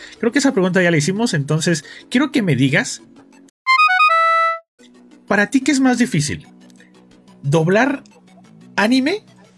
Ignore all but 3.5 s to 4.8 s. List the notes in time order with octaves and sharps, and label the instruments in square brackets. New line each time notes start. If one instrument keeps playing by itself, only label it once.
[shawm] C6
D#6
F#5
D#6
E5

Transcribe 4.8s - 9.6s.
para ti, ¿qué es más difícil? ¿Doblar anime?